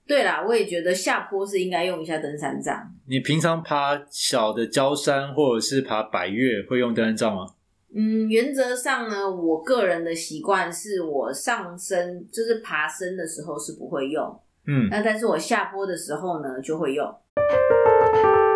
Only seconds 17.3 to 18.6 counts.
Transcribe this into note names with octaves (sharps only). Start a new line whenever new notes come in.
D5
C5
A#4
A4
A4
A4
G4
A4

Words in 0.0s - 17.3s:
对啦，我也觉得下坡是应该用一下登山杖。你平常爬小的郊山或者是爬百岳，会用登山杖吗？嗯，原则上呢，我个人的习惯是我上升，就是爬升的时候是不会用。嗯，那但是我下坡的时候呢，就会用。